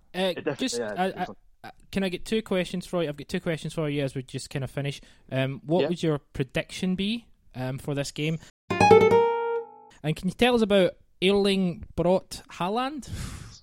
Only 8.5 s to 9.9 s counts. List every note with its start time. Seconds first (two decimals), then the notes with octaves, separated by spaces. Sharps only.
8.70 F4
8.80 G#5
8.91 A4
9.01 A4
9.11 A#4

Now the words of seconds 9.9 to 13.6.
And can you tell us about Erling Braut Haaland?